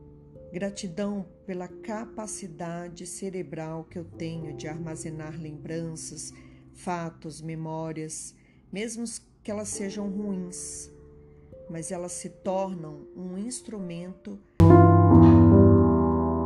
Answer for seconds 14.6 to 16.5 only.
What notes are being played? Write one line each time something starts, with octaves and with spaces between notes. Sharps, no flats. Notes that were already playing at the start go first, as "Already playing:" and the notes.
Already playing: G2 E3
F4
E2
G3